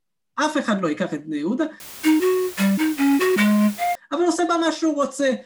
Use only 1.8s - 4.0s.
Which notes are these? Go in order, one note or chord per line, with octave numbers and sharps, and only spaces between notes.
D#4
F#4
G3
D#4
C#4
F#4
G#3
F5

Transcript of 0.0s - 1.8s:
אף אחד לא ייקח את בני יהודה,